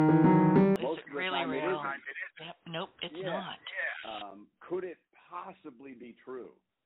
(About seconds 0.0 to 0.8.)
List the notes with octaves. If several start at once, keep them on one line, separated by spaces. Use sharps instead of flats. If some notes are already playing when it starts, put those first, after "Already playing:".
Already playing: D#3
E3
F#3
G3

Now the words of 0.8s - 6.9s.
Most is it really real? It is. Yep. Nope, it's yeah. not. Yeah. Um, could it possibly be true